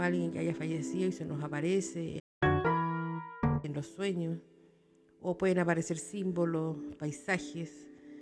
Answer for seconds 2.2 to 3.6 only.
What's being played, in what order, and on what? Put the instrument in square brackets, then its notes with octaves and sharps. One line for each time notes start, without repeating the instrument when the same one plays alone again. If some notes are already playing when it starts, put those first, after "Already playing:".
[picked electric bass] F2 D3 [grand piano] F#4 G#6
[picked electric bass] E3 [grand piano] A#4 B5
[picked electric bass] E1 D3 A#3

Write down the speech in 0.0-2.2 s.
alguien que haya fallecido y se nos aparece